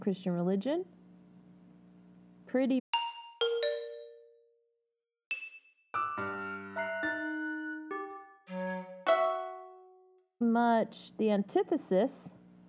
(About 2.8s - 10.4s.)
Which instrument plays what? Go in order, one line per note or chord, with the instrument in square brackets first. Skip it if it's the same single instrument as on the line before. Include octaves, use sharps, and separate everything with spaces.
[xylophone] A#5
A#4
D5
E7
[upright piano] D6 E6 [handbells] F#6
[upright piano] G2 [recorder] F6
[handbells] E5 A#5 C7 [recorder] F#6
[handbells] D#4 [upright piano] A6
[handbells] G4
[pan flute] F#3
[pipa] F#4 E5